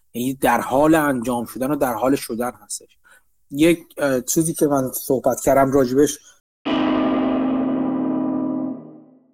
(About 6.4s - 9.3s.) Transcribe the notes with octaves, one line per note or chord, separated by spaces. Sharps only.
A#2 D#3 B3 C4 D#4 E4